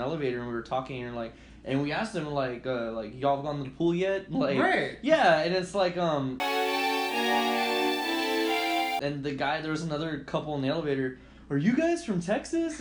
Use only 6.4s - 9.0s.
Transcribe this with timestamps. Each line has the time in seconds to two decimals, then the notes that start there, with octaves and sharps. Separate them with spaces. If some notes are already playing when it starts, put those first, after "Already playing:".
Already playing: C#4 F#4 A4 F#5 G#5
6.68 G5 A5
7.12 A#3 D4 F#4 G#5 A#5
7.57 G5 A5
8.02 C4 E4 A4
8.46 F5 G5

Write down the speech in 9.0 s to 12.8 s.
and the guy, there was another couple in the elevator. Are you guys from Texas?